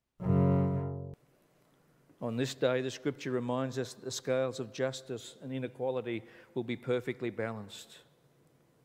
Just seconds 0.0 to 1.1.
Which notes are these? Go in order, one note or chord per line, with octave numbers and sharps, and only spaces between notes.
F#2 C#3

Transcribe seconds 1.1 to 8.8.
On this day, the scripture reminds us that the scales of justice and inequality will be perfectly balanced.